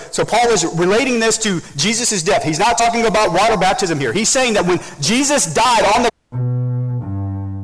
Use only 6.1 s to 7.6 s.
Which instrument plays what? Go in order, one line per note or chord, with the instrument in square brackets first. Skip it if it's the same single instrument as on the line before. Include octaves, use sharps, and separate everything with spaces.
[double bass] B2
G2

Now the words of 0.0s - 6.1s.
so Paul is relating this to Jesus' death. He's not talking about water baptism here. He's saying that when Jesus died on the